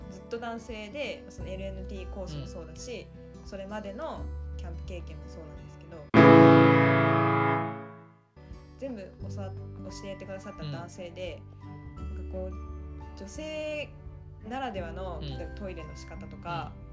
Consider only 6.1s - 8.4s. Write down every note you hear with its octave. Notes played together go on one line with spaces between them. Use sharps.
A2 C#3 E3 E4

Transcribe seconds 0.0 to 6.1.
ずっと男性でその LNT コースもそうだし、それまでのキャンプ経験もそうなんです